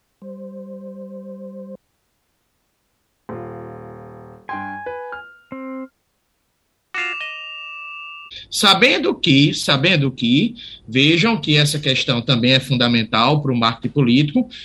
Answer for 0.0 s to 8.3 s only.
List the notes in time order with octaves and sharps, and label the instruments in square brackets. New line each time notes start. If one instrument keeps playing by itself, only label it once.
[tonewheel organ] G3 C5
[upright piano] D#1 F4
[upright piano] G2 G5 C6 [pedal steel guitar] G#5
[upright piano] B4
F6
[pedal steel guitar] C4
[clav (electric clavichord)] F4 F#4 [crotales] D6 E7 F7
[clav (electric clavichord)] D#5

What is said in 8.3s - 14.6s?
Sabendo que, sabendo que, vejam que essa questão também é fundamental para o marketing político,